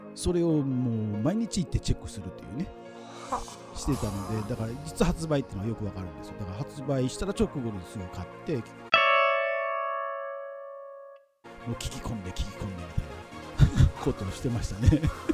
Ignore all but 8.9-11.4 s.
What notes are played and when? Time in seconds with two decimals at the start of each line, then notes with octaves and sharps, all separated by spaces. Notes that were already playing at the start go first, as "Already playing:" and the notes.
8.94 C#5 D5 E5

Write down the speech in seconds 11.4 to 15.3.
聞き込んで聞き込んでみたいなことをしてましたね。